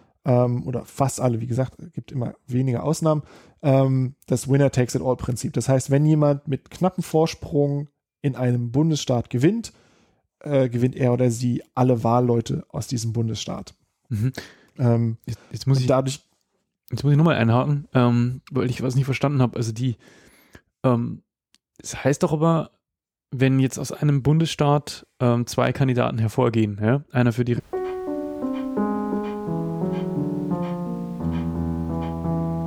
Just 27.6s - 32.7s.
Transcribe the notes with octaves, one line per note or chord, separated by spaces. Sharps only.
F#4
D4
C4
G#3
G#3
E3
F#3
D3
F3
A#3
E2
E2
E3
E3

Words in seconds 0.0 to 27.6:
ähm, oder fast alle, wie gesagt, gibt immer weniger Ausnahmen, ähm, das Winner-Takes-it-all-Prinzip. Das heißt, wenn jemand mit knappem Vorsprung in einem Bundesstaat gewinnt, äh, gewinnt er oder sie alle Wahlleute aus diesem Bundesstaat. Mhm. Ähm, jetzt, jetzt, muss ich dadurch. Jetzt muss ich nochmal einhaken, ähm, weil ich was nicht verstanden habe. Also die, ähm, es heißt doch aber, wenn jetzt aus einem Bundesstaat ähm, zwei Kandidaten hervorgehen, ja, einer für die mhm.